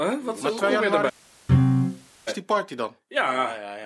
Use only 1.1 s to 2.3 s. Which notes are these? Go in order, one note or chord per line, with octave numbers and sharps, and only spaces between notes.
C3 F#3 C4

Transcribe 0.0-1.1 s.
Huh? Wat Maar hoe 2 kom je januari erbij?